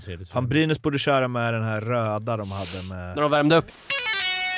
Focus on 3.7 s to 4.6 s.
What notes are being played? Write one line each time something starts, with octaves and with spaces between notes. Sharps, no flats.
C#5
B4
A4
G4
F#4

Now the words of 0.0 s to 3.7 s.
tredje Fan, Brynäs borde köra med den här röda de hade med... När de värmde upp